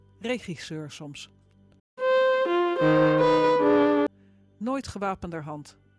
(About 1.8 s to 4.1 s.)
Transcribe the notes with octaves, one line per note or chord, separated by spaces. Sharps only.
C5
F4
D#3 C5
D#4 B4
D4 G#4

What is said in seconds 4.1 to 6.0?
Nooit gewapenderhand,